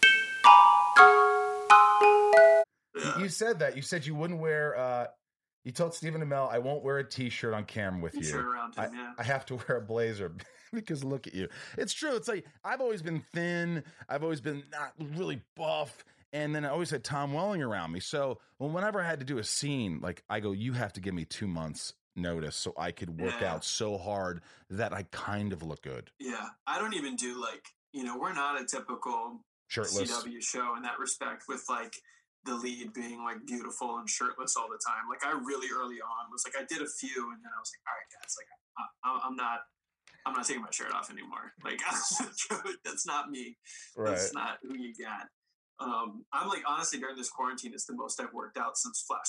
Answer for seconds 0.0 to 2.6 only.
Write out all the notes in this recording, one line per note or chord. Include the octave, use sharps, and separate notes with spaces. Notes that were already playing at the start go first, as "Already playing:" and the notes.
G6 C#7 E7 G7
G#5 A#5 B5 D6
G#4 F#5 C#6 D#6 F6 G#6
G#5 C6 D#6 E6 F#6
G#4 G#5
E5 F#6